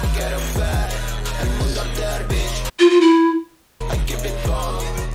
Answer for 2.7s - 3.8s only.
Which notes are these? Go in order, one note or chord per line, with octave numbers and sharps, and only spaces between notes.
F4
F4
E4